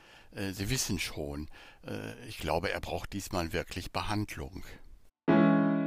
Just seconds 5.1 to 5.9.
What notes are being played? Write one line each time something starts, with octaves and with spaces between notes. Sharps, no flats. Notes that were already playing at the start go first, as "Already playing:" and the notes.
E3 G#3 C#4 E4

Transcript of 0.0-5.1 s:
Äh, Sie wissen schon, äh, ich glaube, er braucht diesmal wirklich Behandlung.